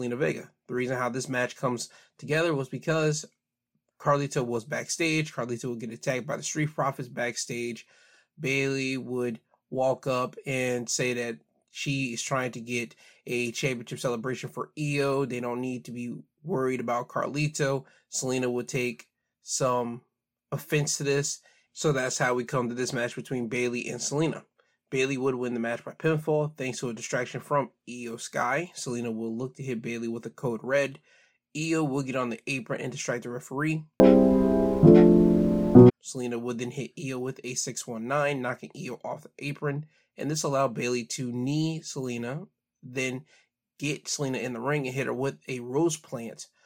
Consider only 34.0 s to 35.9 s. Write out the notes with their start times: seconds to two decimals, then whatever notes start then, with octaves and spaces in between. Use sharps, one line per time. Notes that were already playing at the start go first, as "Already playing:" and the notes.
Already playing: G3 C4 E4 G#4 C5
34.83 F3 A3 D4
35.75 B2 F#3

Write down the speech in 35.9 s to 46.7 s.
Zelina would then hit Iyo with a 619, knocking Iyo off the apron. And this allowed Bayley to knee Zelina, then get Zelina in the ring and hit her with a rose plant